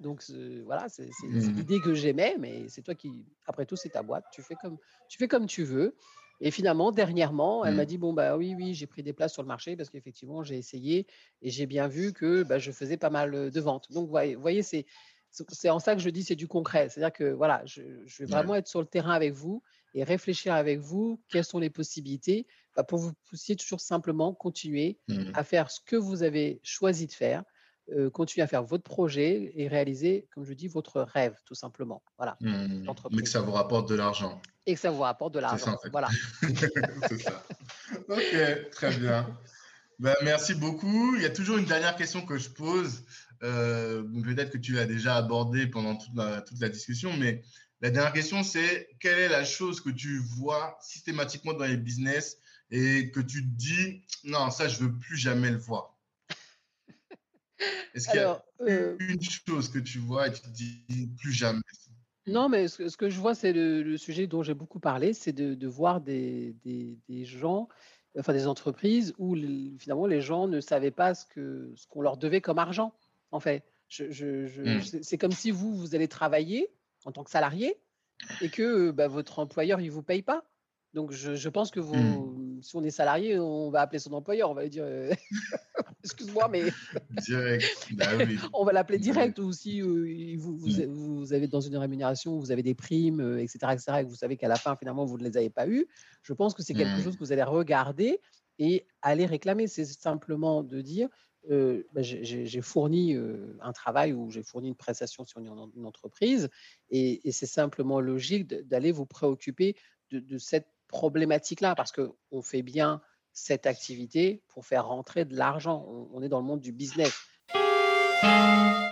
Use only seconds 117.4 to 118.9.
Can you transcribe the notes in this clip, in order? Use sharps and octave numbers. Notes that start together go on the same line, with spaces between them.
G4 G#4 F5
G#3 A4 D#5 G#5